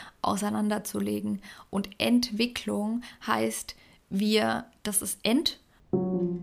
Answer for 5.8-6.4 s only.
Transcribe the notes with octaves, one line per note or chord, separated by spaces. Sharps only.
F#3
F3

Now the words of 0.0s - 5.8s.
auseinanderzulegen. Und Entwicklung heißt, wir, das ist Ent